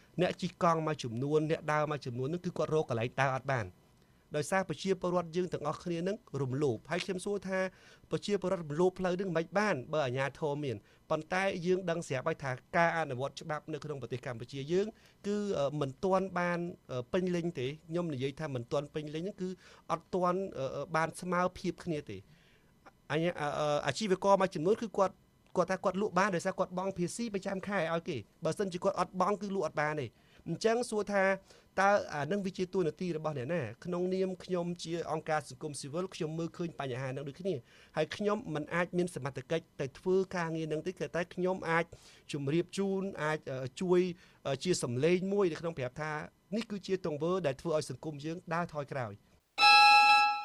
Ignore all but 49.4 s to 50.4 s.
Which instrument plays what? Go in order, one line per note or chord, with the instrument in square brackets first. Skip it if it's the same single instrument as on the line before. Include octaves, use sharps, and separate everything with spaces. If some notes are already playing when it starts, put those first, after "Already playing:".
[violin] G#5 E6